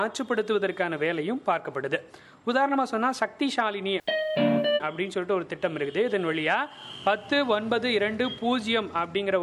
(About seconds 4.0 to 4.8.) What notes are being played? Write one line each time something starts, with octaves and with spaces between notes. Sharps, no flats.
D#5
D3 F#3 A#3 D4 D5
D5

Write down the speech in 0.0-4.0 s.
ஆற்றுப்படுத்துவதற்கான வேலையும் பார்க்கப்படுது. உதாரணமாக சொன்னால் சக்திசாலினி